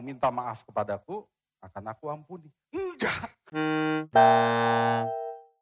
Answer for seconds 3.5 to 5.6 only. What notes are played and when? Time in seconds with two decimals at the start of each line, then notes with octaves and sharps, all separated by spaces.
3.54 D#3
4.15 A#2 A#4 E5 G5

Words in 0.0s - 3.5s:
minta maaf kepadaku, akan aku ampuni. Enggak,